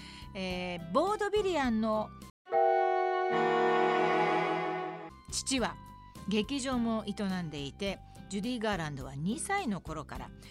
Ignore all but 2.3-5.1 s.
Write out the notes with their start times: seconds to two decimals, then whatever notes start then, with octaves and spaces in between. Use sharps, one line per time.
2.52 F#4 A#4 E5 G5
3.32 E3 G#3 A#3 G#4